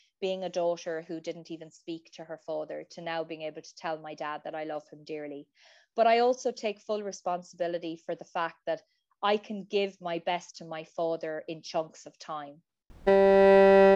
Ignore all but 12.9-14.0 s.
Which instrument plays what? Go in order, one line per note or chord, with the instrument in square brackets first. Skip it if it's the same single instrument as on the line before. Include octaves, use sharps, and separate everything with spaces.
[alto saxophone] G3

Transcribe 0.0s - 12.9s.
being a daughter who didn't even speak to her father to now being able to tell my dad that I love him dearly. But I also take full responsibility for the fact that I can give my best to my father in chunks of time.